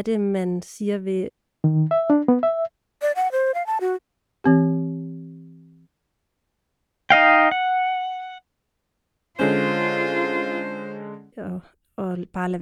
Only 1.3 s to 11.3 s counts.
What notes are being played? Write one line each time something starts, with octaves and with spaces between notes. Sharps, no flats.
D#3
E5
D4
B3
E5
D5
F#5
C5
F5
A5
F#4
E3 C4 G4
D#4 D#5 F5 G5
F#5
D3 G#3 C#4 F4 C5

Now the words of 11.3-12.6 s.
at, at bare lade